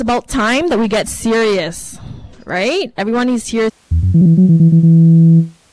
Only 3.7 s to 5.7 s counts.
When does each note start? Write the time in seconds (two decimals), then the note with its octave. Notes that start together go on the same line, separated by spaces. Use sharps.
3.91 E2
4.03 F#2
4.14 E3
4.21 F#3
4.26 E3
4.37 F#3
4.49 E3
4.60 E3
4.72 E3
4.83 E3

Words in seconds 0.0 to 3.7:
about time that we get serious, right? Everyone is here